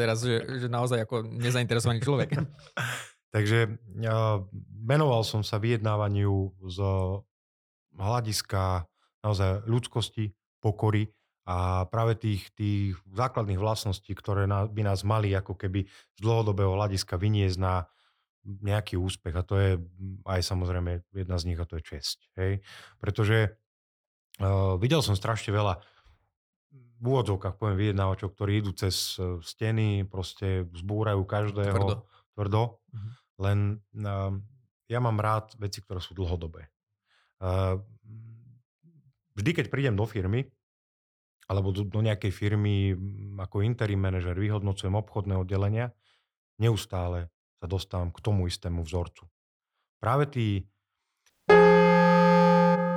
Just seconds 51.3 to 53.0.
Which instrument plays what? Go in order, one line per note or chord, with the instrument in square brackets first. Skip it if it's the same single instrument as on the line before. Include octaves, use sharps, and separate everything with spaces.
[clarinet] F3 [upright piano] G#4
[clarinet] F3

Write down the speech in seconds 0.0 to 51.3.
teraz, že, že naozaj ako nezainteresovaný človek. takže ja, menoval som sa vyjednávaniu z hľadiska naozaj ľudskosti, pokory a práve tých, tých základných vlastností, ktoré by nás mali ako keby z dlhodobého hľadiska vyniesť na nejaký úspech a to je aj samozrejme jedna z nich a to je česť. Hej? Pretože uh, videl som strašne veľa v úvodzovkách poviem vyjednávačov, ktorí idú cez uh, steny, proste zbúrajú každého tvrdo, tvrdo uh-huh. len uh, ja mám rád veci, ktoré sú dlhodobé. Uh, vždy, keď prídem do firmy, alebo do, do nejakej firmy ako interim manažer, vyhodnocujem obchodné oddelenia, neustále sa dostávam k tomu istému vzorcu. Práve tí